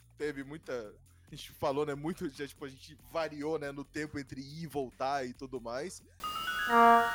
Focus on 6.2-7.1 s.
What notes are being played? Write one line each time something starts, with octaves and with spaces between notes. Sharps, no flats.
D#6
E6
F#6
G#6
A#3 A#6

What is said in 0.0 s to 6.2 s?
teve muita. A gente falou, né? Muito. Já, tipo, a gente variou, né? No tempo entre ir e voltar e tudo mais.